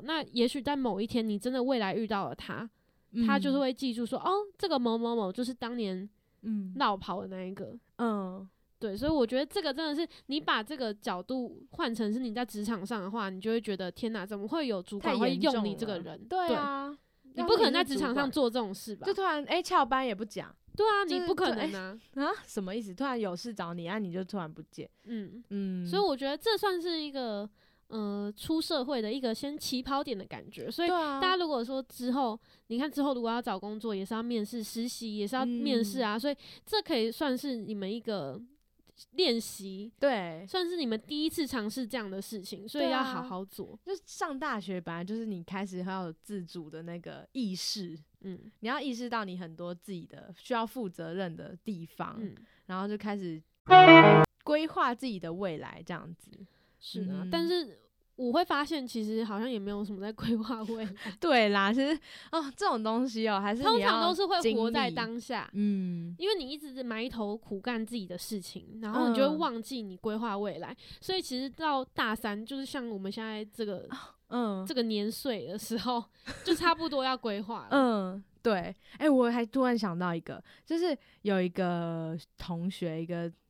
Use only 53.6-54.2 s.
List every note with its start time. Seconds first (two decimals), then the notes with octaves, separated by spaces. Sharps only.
53.71 D#3 F#4
53.87 E4
54.02 G#3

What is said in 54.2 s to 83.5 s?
规划自己的未来，这样子。是啊，嗯但是。我会发现，其实好像也没有什么在规划未来， 对啦，其实哦，这种东西哦，还是通常都是会活在，当下。嗯，因为你一直埋头苦干自己的事情，然后你就会嗯忘记你规划未来。所以其实到大三，就是像我们现在这个嗯这个年岁的时候，就差不多要规划了。嗯，对，哎、我还突然想到一个，就是有一个同学，一个